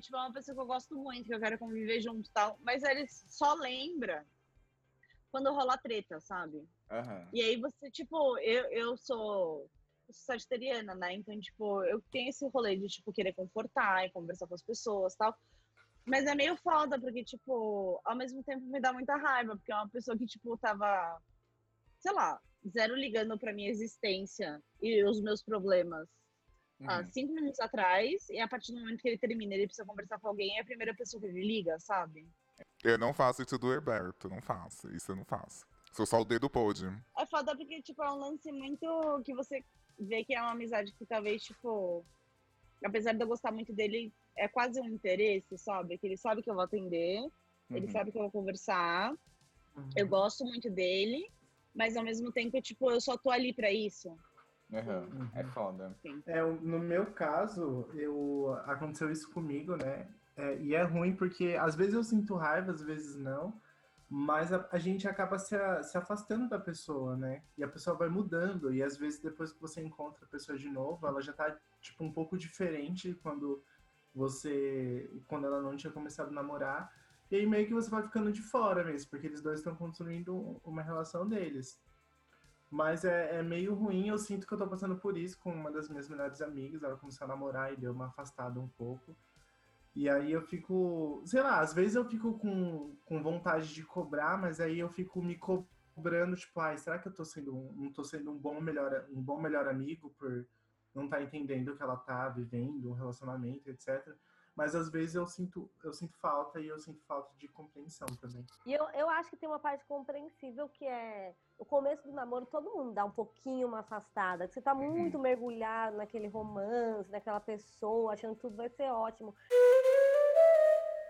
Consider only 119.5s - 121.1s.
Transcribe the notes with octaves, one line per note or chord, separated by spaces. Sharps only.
B4
C5
C5
C#5
D5
E5
D#5